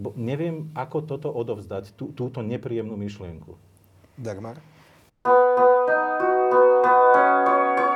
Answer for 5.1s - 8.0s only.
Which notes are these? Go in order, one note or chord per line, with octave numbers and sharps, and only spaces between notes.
B3
B3
D#4
F#4
B3
B3
C#4
C#5
C#5